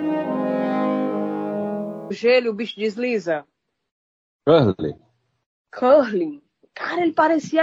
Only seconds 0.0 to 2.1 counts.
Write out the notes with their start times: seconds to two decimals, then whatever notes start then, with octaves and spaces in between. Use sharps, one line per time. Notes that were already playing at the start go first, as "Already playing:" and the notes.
Already playing: F#2 E3 D#4
0.24 G#3 C4
0.65 G#2 D#3
1.08 G#3
1.49 A2 E3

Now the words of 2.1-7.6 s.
gelo e o bicho desliza? Curling. Curling. Cara, ele parecia